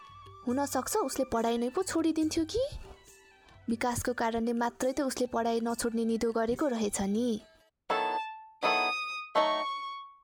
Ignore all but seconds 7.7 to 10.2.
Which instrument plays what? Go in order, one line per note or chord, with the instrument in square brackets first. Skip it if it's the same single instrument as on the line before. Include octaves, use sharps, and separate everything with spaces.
[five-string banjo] D#3 F#3 B3 E4 A4 [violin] A5
[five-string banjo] D#3 F#3 B3 E4 A4 [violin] D#6
[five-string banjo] F#3 A3 D#4 G#4 D#5 [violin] C#6